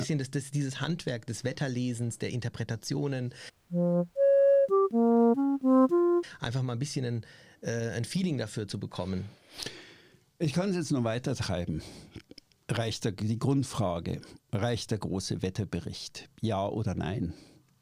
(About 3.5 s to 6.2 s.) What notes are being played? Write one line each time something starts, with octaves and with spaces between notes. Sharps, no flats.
F3
C#5
G4
A#3
C#4
C4
F4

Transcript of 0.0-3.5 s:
bisschen das, das, dieses Handwerk des Wetterlesens, der Interpretationen,